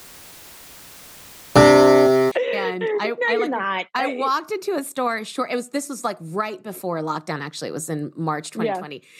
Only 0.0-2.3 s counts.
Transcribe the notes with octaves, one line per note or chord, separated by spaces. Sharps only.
C3 D4